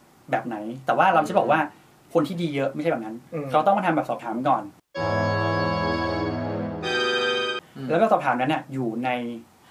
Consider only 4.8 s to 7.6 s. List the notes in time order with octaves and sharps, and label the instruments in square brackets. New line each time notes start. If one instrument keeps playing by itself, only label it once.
[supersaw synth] E2 G#2 [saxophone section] E4 C#5
[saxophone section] D2 B2 G4 [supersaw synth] D#6 G6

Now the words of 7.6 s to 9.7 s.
อืมแล้วก็สอบถามนั้นเนี่ยอยู่ใน